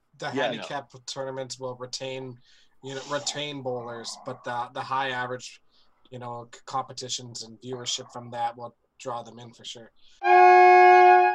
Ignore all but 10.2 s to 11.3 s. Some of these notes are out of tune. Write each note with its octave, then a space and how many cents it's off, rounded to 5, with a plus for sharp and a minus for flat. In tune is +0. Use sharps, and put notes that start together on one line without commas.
F#4 -35 G#5 +0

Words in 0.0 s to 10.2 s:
the, the yeah, handicap no. tournaments will retain, you know, retain bowlers, but the the high average, you know, competitions and viewership from that will draw them in for sure.